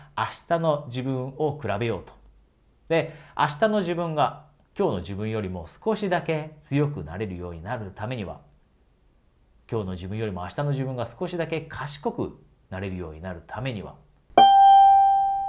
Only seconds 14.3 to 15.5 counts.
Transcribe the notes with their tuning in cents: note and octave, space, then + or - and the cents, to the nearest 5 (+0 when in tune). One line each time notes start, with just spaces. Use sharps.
G5 +5